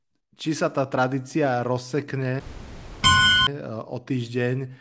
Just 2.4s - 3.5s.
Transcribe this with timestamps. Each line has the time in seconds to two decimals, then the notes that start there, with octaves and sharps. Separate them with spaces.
3.04 C6 F#6